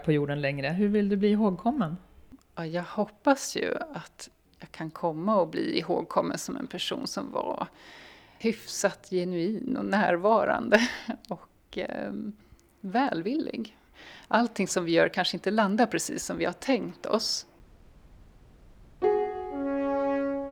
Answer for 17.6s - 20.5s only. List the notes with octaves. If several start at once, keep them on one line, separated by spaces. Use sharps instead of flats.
F#4 G#4
C#4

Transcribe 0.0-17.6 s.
på jorden längre, hur vill du bli ihågkommen? Ja, jag hoppas ju att jag kan komma och bli ihågkommen som en person som var hyfsat genuin och närvarande och eh, välvillig. Allting som vi gör kanske inte landar precis som vi har tänkt oss